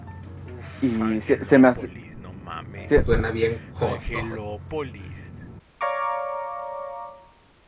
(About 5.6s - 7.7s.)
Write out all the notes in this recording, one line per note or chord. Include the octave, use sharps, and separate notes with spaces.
C#5 D5 F5 A#5 C#6 D6